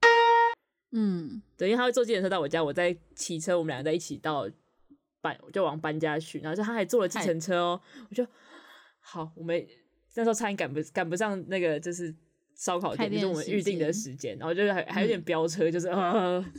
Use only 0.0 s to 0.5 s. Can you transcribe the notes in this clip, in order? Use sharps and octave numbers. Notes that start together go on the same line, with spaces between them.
A#4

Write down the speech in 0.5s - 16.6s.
嗯，对，因为他会坐计程车到我家，我再骑车，我们两个在一起到。搬就往搬家去，然后就他还坐了计程车哦，我就好，我们那时候差点赶不赶不上那个就是烧烤店，就是我们预定的时间，然后就是还还有点飙车，嗯、就是呃